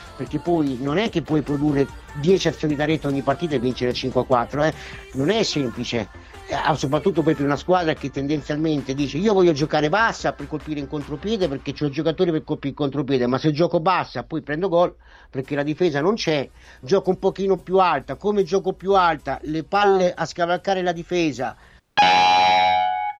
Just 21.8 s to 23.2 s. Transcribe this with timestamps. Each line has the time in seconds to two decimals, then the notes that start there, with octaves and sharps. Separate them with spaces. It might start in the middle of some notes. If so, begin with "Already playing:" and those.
21.99 F#5 G#5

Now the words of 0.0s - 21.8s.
perché poi non è che puoi produrre 10 azioni da rete ogni partita e vincere 5 a 4 eh? non è semplice soprattutto per una squadra che tendenzialmente dice io voglio giocare bassa per colpire in contropiede perché ho giocatori per colpire in contropiede ma se gioco bassa poi prendo gol perché la difesa non c'è gioco un pochino più alta. Come gioco più alta le palle a scavalcare la difesa